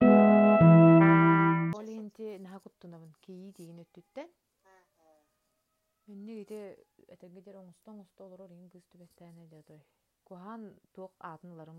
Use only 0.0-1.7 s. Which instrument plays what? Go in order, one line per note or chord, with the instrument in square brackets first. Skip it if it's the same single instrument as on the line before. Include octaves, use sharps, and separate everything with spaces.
[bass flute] G#3 [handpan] B3 [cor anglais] E5
[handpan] E3 [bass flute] E4
[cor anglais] G3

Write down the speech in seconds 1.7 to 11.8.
олинти наха куттунабын кии деген өттүттен. Өнне ите этенгедер оңустон оңусто олорор ин кыз түбеттәне дядой. Кухан туок атынларын